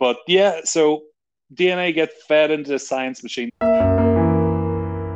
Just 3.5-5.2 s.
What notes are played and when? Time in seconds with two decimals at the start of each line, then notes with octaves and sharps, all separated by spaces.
3.61 A#3 E5
3.80 F#2
3.98 A#3
4.16 E3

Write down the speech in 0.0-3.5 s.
But yeah, so DNA gets fed into the science machine.